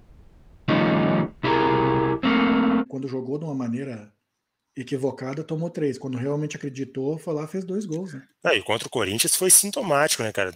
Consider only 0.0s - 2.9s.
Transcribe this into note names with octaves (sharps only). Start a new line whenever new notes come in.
D#3 F3 G3 A3 C#4 D#4
C2 E4 G4 G#4 A#4
A3 A#3 C4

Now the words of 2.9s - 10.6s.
Quando jogou de uma maneira equivocada, tomou três. Quando realmente acreditou, foi lá fez dois gols, né? É, e contra o Corinthians foi sintomático, né, cara?